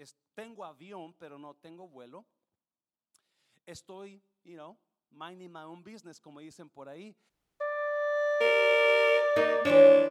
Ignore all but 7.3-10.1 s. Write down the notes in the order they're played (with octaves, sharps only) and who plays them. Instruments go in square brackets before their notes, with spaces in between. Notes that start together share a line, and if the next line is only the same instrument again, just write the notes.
[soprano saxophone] D5
[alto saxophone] A#4
[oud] A#3 [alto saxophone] D#4
[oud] E3 F3 C#5 [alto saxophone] D4